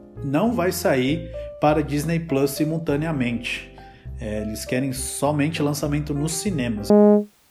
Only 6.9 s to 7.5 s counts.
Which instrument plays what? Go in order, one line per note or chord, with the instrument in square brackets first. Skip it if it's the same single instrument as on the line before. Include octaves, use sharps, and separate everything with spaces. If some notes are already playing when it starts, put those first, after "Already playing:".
Already playing: [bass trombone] G#3